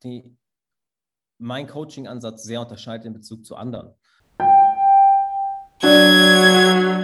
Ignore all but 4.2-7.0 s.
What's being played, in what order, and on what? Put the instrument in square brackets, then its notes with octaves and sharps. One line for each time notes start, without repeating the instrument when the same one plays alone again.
[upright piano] G5
[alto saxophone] F#3 [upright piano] D4 [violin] G#6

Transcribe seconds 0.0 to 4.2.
die mein Coaching-Ansatz sehr unterscheidet in Bezug zu anderen.